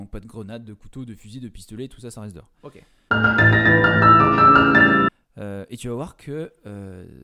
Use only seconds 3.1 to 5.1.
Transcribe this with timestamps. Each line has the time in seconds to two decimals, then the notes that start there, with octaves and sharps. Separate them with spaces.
3.11 A2 F6
3.24 F6
3.38 A1 A6
3.53 A#6
3.65 E3 A6
3.84 F6
3.92 A1
4.02 E6
4.20 C#3 D6
4.38 E6
4.47 C#4
4.55 F6
4.74 G3 A6